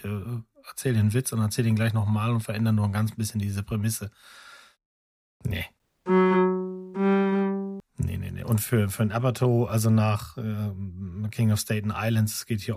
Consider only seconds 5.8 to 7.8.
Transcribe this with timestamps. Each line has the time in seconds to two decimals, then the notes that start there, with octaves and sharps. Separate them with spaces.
6.08 F#3
6.97 G3